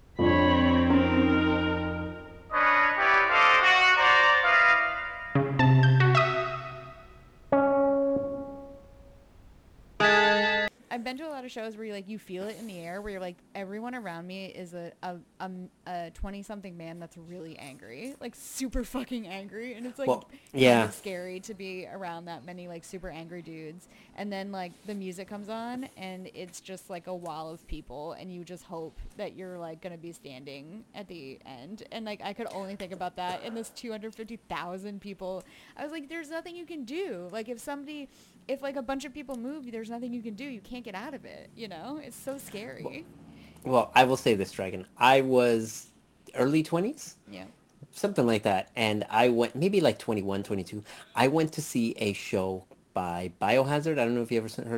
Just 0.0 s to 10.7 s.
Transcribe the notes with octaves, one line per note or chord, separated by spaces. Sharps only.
F2 F3 C4 D4 C#5 B5
C#4 D#4 A#4
C#4 D4 B4 C#5 D#5
B3 E4 G4 B4 C#5 D5
D4 A4 C5 D#5 F5 D6
F#4
C5 D5 A#5
E4 B4 D#5 F5
C#3
C3 A5
G6
F#4
E5 D#6
C#4
G#3 A4 D#5 A5 D#6 G#6 B6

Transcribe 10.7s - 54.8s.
I've been to a lot of shows where you like you feel it in the air, where you're like everyone around me is a a a twenty something man that's really angry, like super fucking angry, and it's like Well, kind yeah. of scary to be around that many like super angry dudes. And then like the music comes on, and it's just like a wall of people, and you just hope that you're like gonna be standing at the end. And like I could only think about that in this 250,000 people. I was like, there's nothing you can do. Like if somebody, if like a bunch of people move, there's nothing you can do. You can't get out of it. You know, it's so scary. Well, I will say this, Dragon. I was early twenties. yeah. something like that and i went maybe like 21 22 i went to see a show by biohazard i don't know if you ever heard